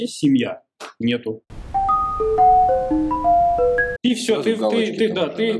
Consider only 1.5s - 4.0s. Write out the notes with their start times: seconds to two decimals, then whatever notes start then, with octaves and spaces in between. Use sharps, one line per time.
1.74 G5
1.89 D#6
2.20 A4
2.38 F#5
2.69 C5
2.91 D#4
3.11 B5
3.24 F5
3.58 B4
3.78 G#6